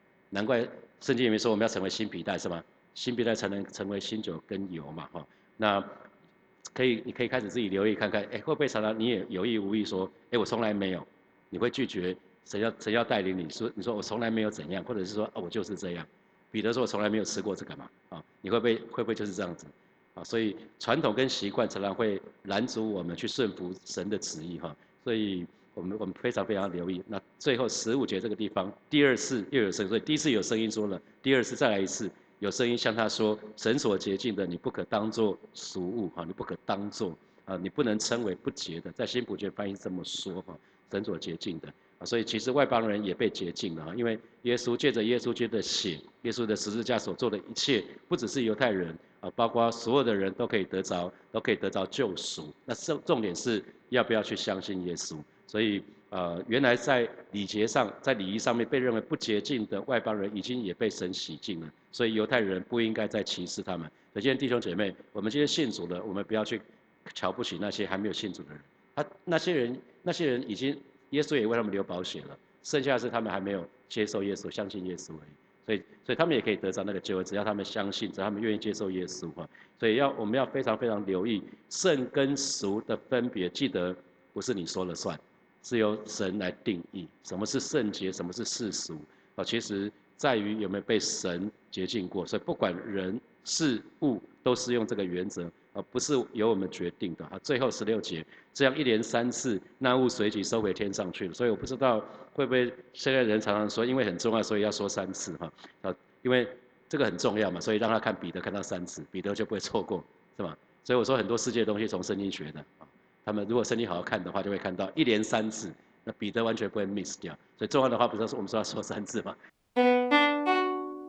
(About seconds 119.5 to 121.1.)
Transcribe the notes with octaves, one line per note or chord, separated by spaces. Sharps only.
B3
D4
F#4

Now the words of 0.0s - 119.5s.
难怪圣经里面说我们要成为新皮带是吗？新皮带才能成为新酒跟油嘛哈。那可以，你可以开始自己留意看看，哎，会不会常常你也有意无意说，哎，我从来没有，你会拒绝神要神要带领你说，你说我从来没有怎样，或者是说啊我就是这样。彼得说我从来没有吃过这个嘛，啊，你会不会会不会就是这样子？啊，所以传统跟习惯常常会拦阻我们去顺服神的旨意哈，所以我们我们非常非常留意。那最后十五节这个地方，第二次又有声，所以第一次有声音说了，第二次再来一次有声音向他说，神所洁净的你不可当作俗物哈，你不可当作啊，你不能称为不洁的，在新普卷翻译这么说哈，神所洁净的。啊，所以其实外邦人也被洁净了，因为耶稣借着耶稣基督的血，耶稣的十字架所做的一切，不只是犹太人啊，包括所有的人都可以得着，都可以得着救赎。那重重点是要不要去相信耶稣？所以呃，原来在礼节上，在礼仪上面被认为不洁净的外邦人，已经也被神洗净了。所以犹太人不应该再歧视他们。所以今天弟兄姐妹，我们今天信主的，我们不要去瞧不起那些还没有信主的人。他那些人，那些人已经。耶稣也为他们留保险了，剩下是他们还没有接受耶稣、相信耶稣而已。所以，所以他们也可以得到那个救恩，只要他们相信，只要他们愿意接受耶稣哈。所以要我们要非常非常留意圣跟俗的分别，记得不是你说了算，是由神来定义什么是圣洁，什么是世俗啊。其实在于有没有被神洁净过。所以不管人事物，都是用这个原则。而不是由我们决定的啊！最后十六节，这样一连三次，那物随即收回天上去了。所以我不知道会不会现在人常常说，因为很重要，所以要说三次哈啊！因为这个很重要嘛，所以让他看彼得看到三次，彼得就不会错过，是吧？所以我说很多世界东西从圣经学的啊，他们如果圣经好好看的话，就会看到一连三次。那彼得完全不会 miss 掉，所以重要的话不是说我们说要说三次嘛？